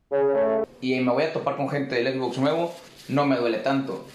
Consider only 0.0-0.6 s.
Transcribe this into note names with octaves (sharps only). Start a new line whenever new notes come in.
C#3
A3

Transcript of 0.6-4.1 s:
y me voy a topar con gente del Xbox nuevo, no me duele tanto.